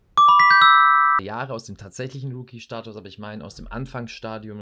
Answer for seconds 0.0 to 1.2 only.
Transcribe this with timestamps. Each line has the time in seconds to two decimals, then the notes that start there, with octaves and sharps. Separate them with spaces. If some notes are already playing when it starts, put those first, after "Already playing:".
0.18 D6
0.29 B5
0.40 B6
0.51 G6
0.62 E6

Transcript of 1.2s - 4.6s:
Jahre aus dem tatsächlichen Rookie-Status, aber ich meine aus dem Anfangsstadium